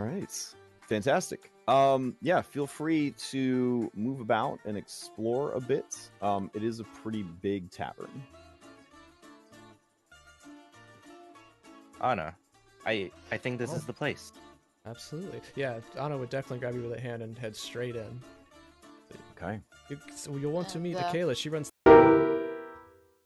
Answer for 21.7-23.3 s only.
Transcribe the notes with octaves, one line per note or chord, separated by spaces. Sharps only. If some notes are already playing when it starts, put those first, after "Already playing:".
E4 G4 A#4 B4